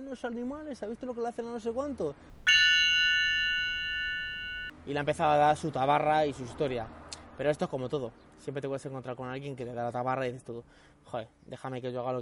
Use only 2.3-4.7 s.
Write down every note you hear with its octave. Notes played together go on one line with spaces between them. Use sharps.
F#6 A6 C#7 F7 F#7